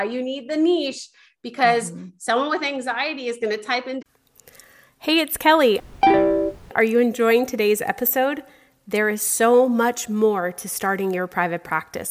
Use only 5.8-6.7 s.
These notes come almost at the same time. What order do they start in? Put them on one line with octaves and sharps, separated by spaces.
G5 E4 G4 D5